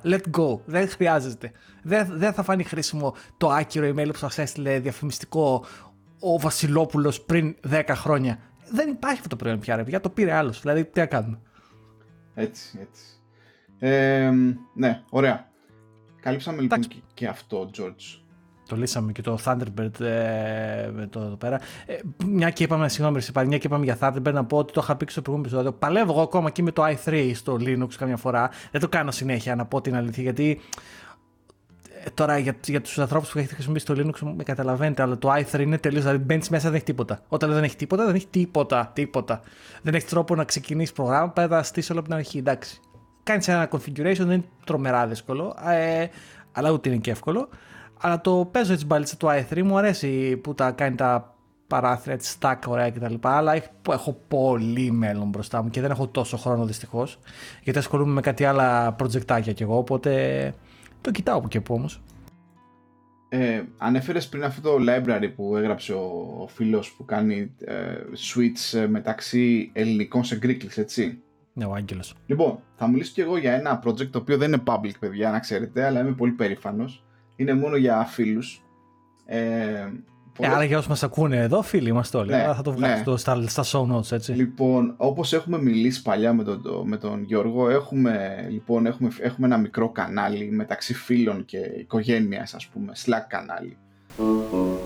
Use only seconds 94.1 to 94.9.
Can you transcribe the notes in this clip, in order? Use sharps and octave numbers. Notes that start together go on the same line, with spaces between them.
A2
F#2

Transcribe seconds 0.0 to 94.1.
Let go. Δεν χρειάζεται. Δεν, δεν θα φανεί χρήσιμο το άκυρο email που σας έστειλε διαφημιστικό ο Βασιλόπουλος πριν 10 χρόνια. Δεν υπάρχει αυτό το προϊόν πια, ρε παιδιά. Το πήρε άλλος. Δηλαδή, τι να κάνουμε; Έτσι, έτσι. Ε, ναι, ωραία. Καλύψαμε λοιπόν και, και αυτό, George. Το λύσαμε και το Thunderbird ε, το, εδώ πέρα. Ε, μια και είπαμε, συγγνώμη, μια και είπαμε για Thunderbird, να πω ότι το είχα πει και στο προηγούμενο επεισόδιο. Παλεύω εγώ ακόμα και με το i3 στο Linux καμιά φορά. Δεν το κάνω συνέχεια, να πω την αλήθεια, γιατί ε, τώρα για, για τους ανθρώπους που έχετε χρησιμοποιήσει το Linux με καταλαβαίνετε, αλλά το i3 είναι τελείως. Δηλαδή μπαίνεις μέσα, δεν έχει τίποτα. Όταν δεν έχει τίποτα, δεν έχει τίποτα. τίποτα. Δεν έχεις τρόπο να ξεκινήσεις πρόγραμμα, πρέπει να στήσεις όλο από την αρχή. Εντάξει. Κάνεις ένα configuration, δεν είναι τρομερά δύσκολο, ε, αλλά ούτε είναι και εύκολο. Αλλά το παίζω έτσι μπαλίτσα του i3 μου αρέσει που τα κάνει τα παράθυρα της stack ωραία κτλ. Αλλά έχω πολύ μέλλον μπροστά μου και δεν έχω τόσο χρόνο δυστυχώς. Γιατί ασχολούμαι με κάτι άλλα projectάκια κι εγώ. Οπότε το κοιτάω από και που όμως. Ε, Ανέφερες πριν αυτό το library που έγραψε ο, ο φίλος που κάνει ε, switch ε, μεταξύ ελληνικών σε Greeklis, έτσι; Ναι, ο Άγγελος. Λοιπόν, θα μιλήσω κι εγώ για ένα project το οποίο δεν είναι public, παιδιά, να ξέρετε, αλλά είμαι πολύ περήφανος είναι μόνο για φίλους. Ε, ε, άρα για όσους μας ακούνε εδώ, φίλοι είμαστε όλοι. Ναι, θα το βγάλω ναι. στα, στα show notes, έτσι. Λοιπόν, όπως έχουμε μιλήσει παλιά με τον, με τον Γιώργο, έχουμε, λοιπόν, έχουμε, έχουμε ένα μικρό κανάλι μεταξύ φίλων και οικογένειας, ας πούμε, Slack κανάλι.